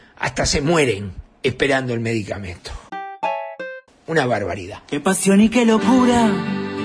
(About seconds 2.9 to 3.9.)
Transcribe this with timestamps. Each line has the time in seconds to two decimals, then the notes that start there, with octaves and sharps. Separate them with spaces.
2.92 G4
3.23 C#5 E5 G#5 A5
3.59 C5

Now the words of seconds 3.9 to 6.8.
Una barbaridad. Qué pasión y qué locura,